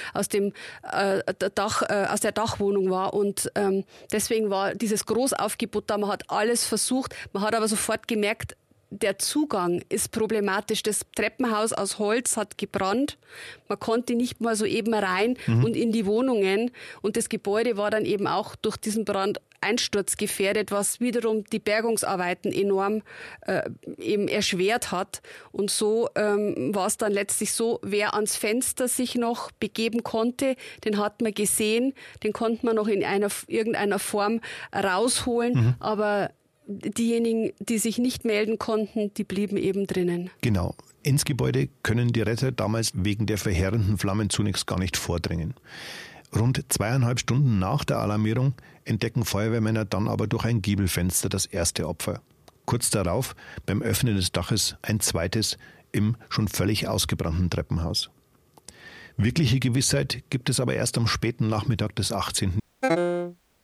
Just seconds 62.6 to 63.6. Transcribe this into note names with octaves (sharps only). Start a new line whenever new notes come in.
C4
E3
F3